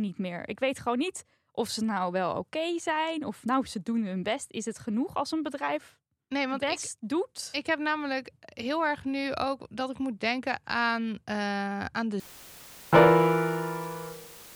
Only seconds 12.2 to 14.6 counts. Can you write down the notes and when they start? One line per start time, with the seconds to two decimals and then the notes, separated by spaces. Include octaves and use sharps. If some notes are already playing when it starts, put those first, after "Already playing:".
12.93 E3 F4 A#4 B4 D5